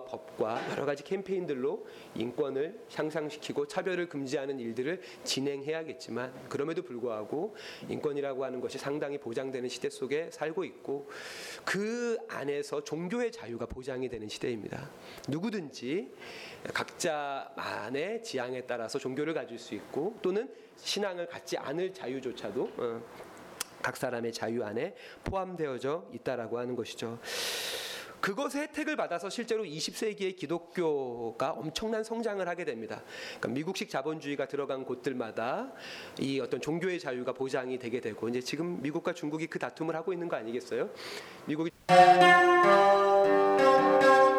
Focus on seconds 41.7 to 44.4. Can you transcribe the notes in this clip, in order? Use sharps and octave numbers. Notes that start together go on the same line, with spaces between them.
F3
F4
G3
G2
C4
G2
C4